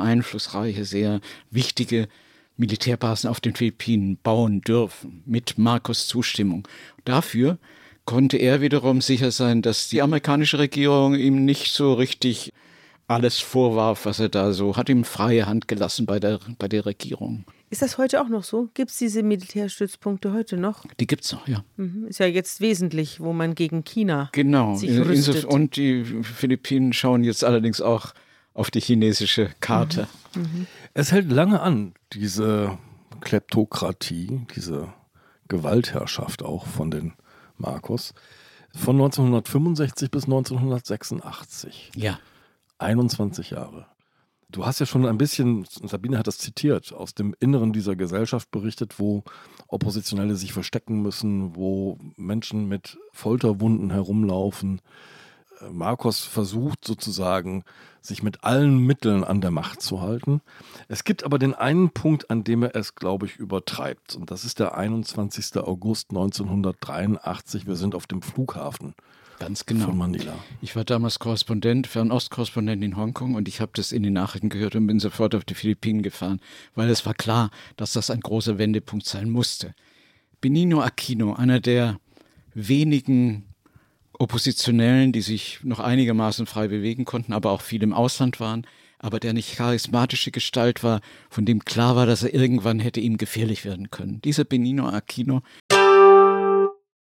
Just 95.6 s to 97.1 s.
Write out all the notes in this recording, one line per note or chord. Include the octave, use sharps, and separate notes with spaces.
G3 G4 A4